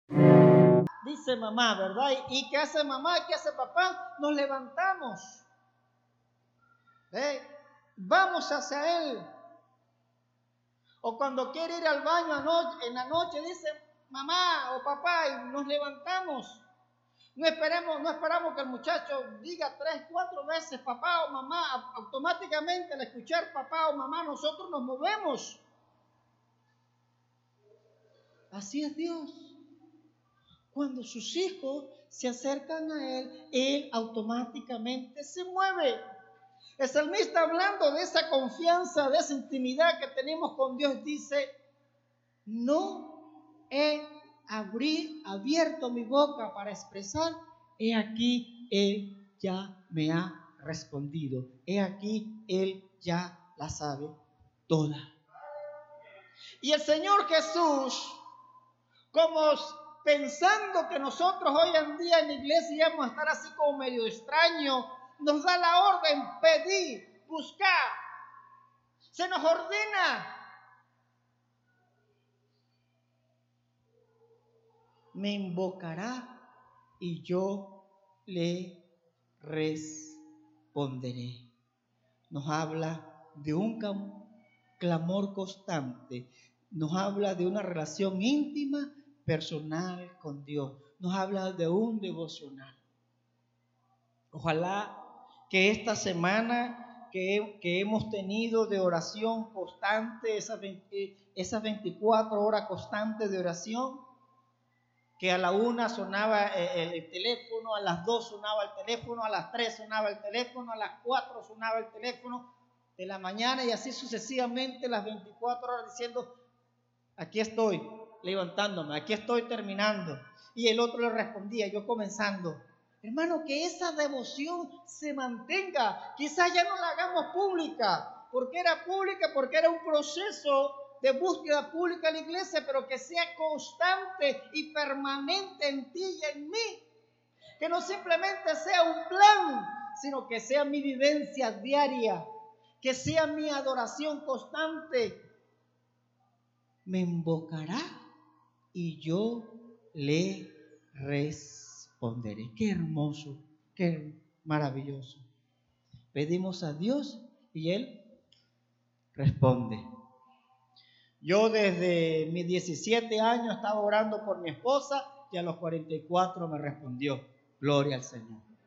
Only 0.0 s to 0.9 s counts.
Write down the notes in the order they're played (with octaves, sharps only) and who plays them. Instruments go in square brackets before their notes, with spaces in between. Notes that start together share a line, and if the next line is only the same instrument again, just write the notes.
[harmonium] B2 [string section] D3 F3